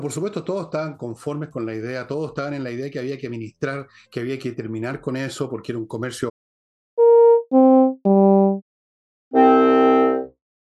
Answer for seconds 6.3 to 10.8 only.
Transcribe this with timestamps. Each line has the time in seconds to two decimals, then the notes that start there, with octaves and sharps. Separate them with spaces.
6.99 A#4
7.53 C4
8.06 G3
9.34 C2 C4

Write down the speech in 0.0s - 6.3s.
por supuesto todos estaban conformes con la idea, todos estaban en la idea que había que administrar, que había que terminar con eso, porque era un comercio